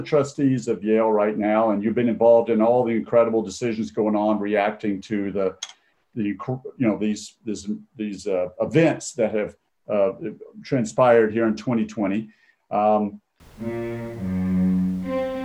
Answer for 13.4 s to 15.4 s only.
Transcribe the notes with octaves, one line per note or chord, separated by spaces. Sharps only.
A#2
F#2
C4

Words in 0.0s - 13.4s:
trustees of Yale right now, and you've been involved in all the incredible decisions going on, reacting to the the you know these these these uh, events that have uh, transpired here in 2020. Um,